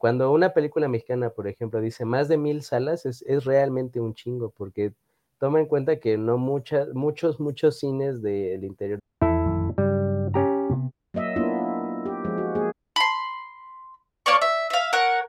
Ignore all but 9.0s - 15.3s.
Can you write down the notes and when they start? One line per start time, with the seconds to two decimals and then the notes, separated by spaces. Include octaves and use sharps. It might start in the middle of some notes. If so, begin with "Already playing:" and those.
9.22 E2 F3 E4 A4 E5
9.45 A1 F2 D#3
9.78 G2 C#3 F#3 G3
10.34 C#4 G4 A#5
10.70 C3 B3
11.14 F#3 A#3 D#5 E5
11.36 A#3 B3 D4 E4 F4
12.05 G4
12.25 F3 G#3
12.38 F#4
12.55 A#3 G#4
12.96 B5 C6
14.26 A#3 C#5 D5 C#6
14.41 E5
14.70 E5 F5
14.93 A#4 C#5 F#5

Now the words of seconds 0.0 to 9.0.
cuando una película mexicana, por ejemplo, dice más de mil salas, es, es realmente un chingo, porque toma en cuenta que no muchas, muchos, muchos cines del interior